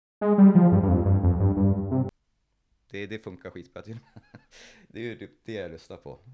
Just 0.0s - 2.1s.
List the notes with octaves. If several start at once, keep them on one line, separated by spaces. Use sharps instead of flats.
G#3
G3
F3
G2
G2
F2
G2
F2
G2
G2
C3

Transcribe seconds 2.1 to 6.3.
Det, det funkar skitbra till Det är ju typ det jag lyssnar på.